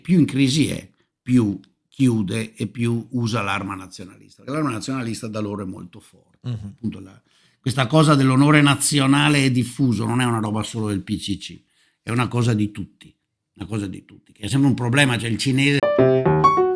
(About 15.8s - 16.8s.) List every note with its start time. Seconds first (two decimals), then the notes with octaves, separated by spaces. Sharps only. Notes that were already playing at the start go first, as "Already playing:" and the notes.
15.83 D5
15.98 C3
16.26 D#2
16.44 C#6
16.57 F#4